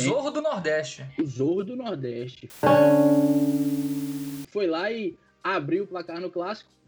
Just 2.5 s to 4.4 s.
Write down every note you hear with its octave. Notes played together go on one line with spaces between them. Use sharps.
D3 C#4